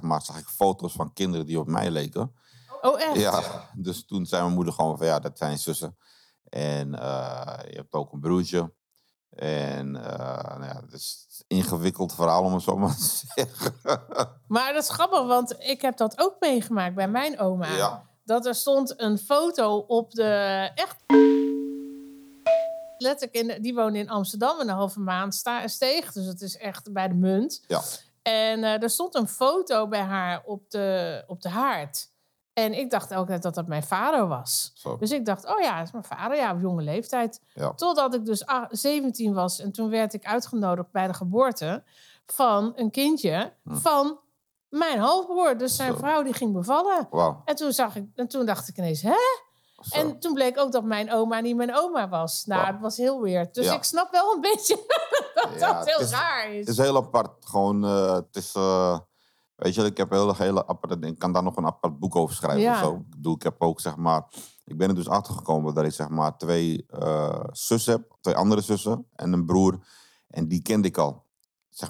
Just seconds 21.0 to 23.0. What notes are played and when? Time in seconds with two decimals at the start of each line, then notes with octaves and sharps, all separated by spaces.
21.10 C#4 A4
22.46 E5